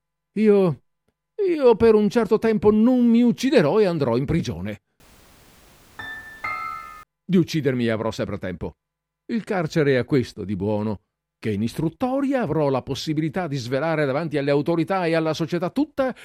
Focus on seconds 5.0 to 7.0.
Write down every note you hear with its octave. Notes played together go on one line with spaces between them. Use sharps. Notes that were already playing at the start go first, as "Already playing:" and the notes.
A6
D#6 E6 C7